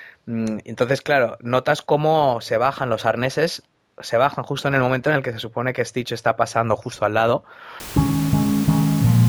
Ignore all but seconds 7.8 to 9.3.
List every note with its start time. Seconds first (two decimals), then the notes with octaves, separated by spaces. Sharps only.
7.96 D#3 G#3 C#4
8.32 D#3 G#3 C#4
8.68 D#3 G#3 C#4
9.04 A#2 F3 G#3